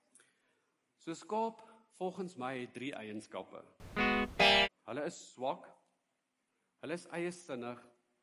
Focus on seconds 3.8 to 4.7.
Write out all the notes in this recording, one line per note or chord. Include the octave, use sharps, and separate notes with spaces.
G#3 B3 F#4
G3 A#3 E5 F5 G#5